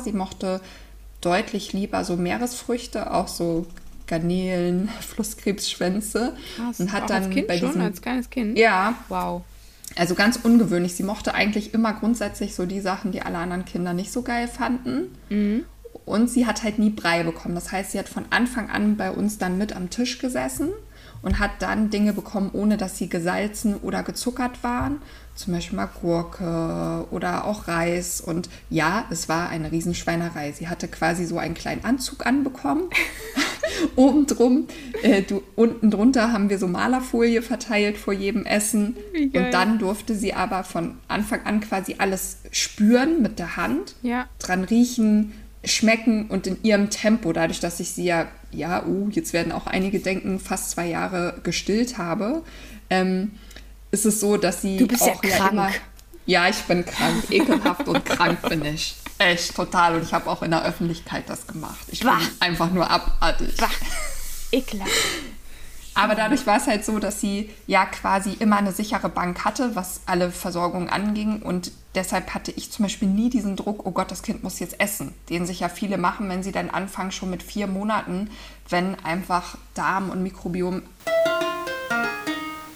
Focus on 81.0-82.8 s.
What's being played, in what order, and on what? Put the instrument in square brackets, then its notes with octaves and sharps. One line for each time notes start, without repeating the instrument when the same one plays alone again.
[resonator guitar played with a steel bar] E5
F4
F4
C5
A#3
G#4
D#4